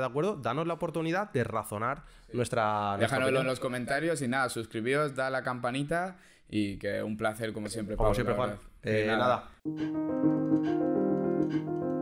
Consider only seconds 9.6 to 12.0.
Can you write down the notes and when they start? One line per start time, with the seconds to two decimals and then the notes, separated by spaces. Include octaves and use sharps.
9.65 D#3
9.80 D#3
9.94 D#4
10.09 C4
10.23 D#3
10.37 D#3
10.51 D#3
10.67 F4
10.81 C4
10.95 G3
11.10 D#3
11.24 F4
11.38 D#3
11.53 D#3
11.67 F4
11.82 C4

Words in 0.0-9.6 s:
de acuerdo, danos la oportunidad de razonar nuestra. nuestra Déjanoslo en los comentarios y nada, suscribíos, da la campanita y que un placer como siempre. Como Pablo, siempre, la Juan. Eh, nada.